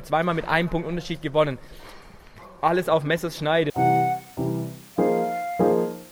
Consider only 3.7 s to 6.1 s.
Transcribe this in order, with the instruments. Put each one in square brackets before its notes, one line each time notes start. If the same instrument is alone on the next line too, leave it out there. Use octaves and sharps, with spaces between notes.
[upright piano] C3 E3 G3 [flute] F#5
[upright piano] C3 E3 G3
[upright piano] F3 A#3 D#4 G#4 C5 [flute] F5
[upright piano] F3 A#3 D#4 G#4 C5